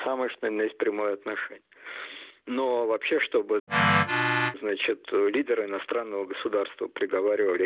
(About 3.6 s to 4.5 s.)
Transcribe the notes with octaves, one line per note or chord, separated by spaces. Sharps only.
G2 D3 E3 G3 A#3
B2 D4 F4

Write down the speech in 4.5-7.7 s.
значит, лидеры иностранного государства приговаривали,